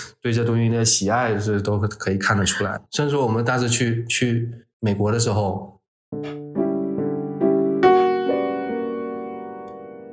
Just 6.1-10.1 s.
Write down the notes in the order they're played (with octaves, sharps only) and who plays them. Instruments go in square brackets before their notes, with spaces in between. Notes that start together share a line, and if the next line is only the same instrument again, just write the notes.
[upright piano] D3
G3 C#4 E4 G4
D3
G3 C#4 E4 G4
[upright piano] A#3 [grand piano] F#4
[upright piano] C#4 G4 B4 D5
A#3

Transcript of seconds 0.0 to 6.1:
对这东西的喜爱是都可以看得出来。甚至说我们当时去去美国的时候，